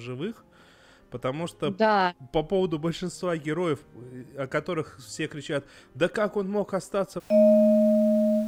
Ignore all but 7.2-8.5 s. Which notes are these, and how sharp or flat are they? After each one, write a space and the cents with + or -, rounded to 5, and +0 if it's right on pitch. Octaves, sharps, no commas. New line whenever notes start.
A3 +0 D#5 +0